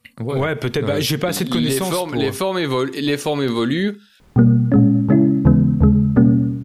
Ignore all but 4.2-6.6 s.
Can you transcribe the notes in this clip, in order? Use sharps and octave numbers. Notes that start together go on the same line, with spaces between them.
B2 G3 A#3
A#2 G#3 C#4
C#3 G#3 C#4 E4
D#2 C#3 E3 G#3 B3
D#2 C#3 G#3
B2 G3 A#3 C#4